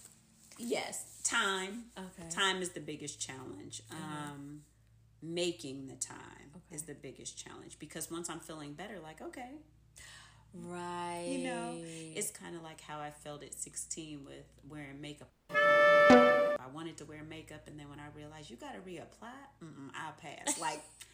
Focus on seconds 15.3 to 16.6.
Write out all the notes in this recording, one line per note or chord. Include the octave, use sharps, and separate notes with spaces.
A4 D5
B3 B4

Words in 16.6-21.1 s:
I wanted to wear makeup, and then when I realized you got to reapply, I'll pass. like,